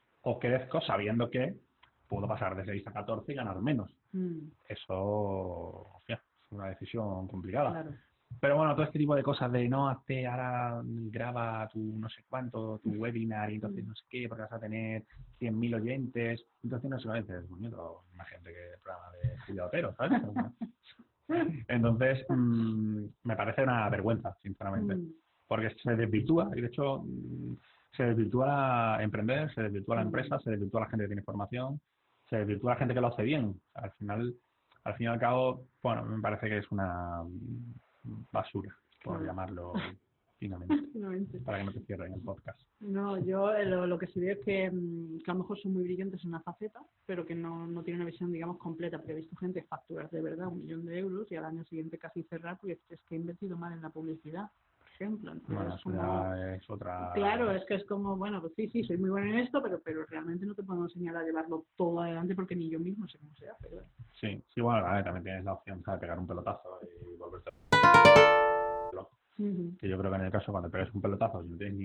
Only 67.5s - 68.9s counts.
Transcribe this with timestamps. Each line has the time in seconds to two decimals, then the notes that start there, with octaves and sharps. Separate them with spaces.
67.72 B4
67.83 F4
67.94 A#4
68.05 D5
68.16 A4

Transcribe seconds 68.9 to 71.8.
loco. Que yo creo que en el caso cuando pegues un pelotazo, si no tienes ni